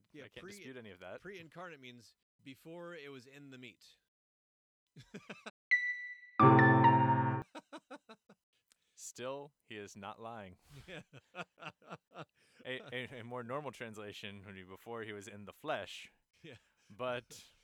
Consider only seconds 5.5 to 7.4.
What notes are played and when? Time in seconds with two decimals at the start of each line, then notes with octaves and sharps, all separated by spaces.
5.71 B6
6.40 A2 C3 D6
6.59 A6
6.84 A#5